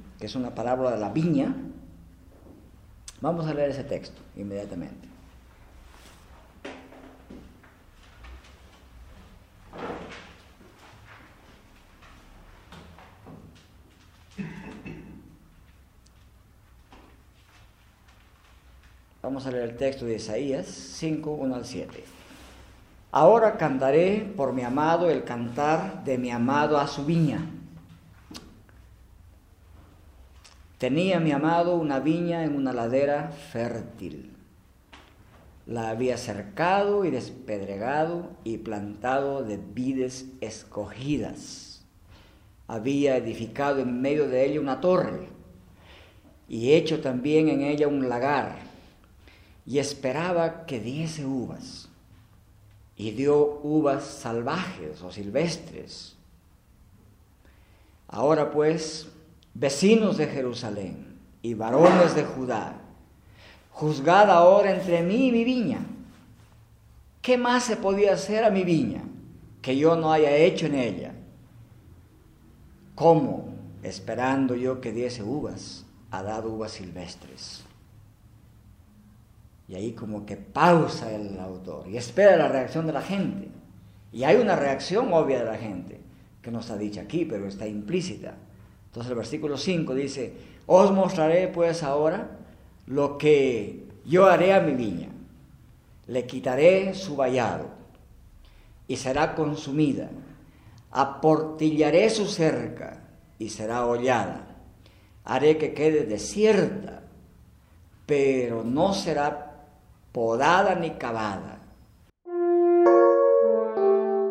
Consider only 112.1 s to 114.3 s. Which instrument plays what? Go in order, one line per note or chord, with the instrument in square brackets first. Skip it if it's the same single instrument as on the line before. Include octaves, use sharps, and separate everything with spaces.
[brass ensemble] F4
[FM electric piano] A#4 C#5
[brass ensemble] A3
[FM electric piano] G4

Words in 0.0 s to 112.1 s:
que es una parábola de la viña, vamos a leer ese texto inmediatamente. Vamos a leer el texto de Isaías 5, 1 al 7. Ahora cantaré por mi amado el cantar de mi amado a su viña. Tenía mi amado una viña en una ladera fértil. La había cercado y despedregado y plantado de vides escogidas. Había edificado en medio de ella una torre y hecho también en ella un lagar y esperaba que diese uvas. Y dio uvas salvajes o silvestres. Ahora pues, vecinos de Jerusalén y varones de Judá, juzgad ahora entre mí y mi viña. ¿qué más se podía hacer a mi viña que yo no haya hecho en ella? ¿Cómo, esperando yo que diese uvas, ha dado uvas silvestres? Y ahí como que pausa el autor y espera la reacción de la gente. Y hay una reacción obvia de la gente, que no está dicha aquí, pero está implícita. Entonces el versículo 5 dice, os mostraré pues ahora lo que yo haré a mi viña. Le quitaré su vallado y será consumida. Aportillaré su cerca y será hollada. Haré que quede desierta, pero no será podada ni cavada.